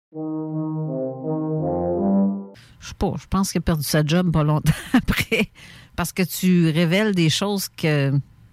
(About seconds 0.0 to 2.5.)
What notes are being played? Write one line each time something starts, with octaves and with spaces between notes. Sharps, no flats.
D#3
D#3
C3
D#3
F2 F3
G2 G3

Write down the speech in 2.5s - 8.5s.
Je sais pas, je pense qu'il a perdu sa job pas longtemps après. Parce que tu révèles des choses que.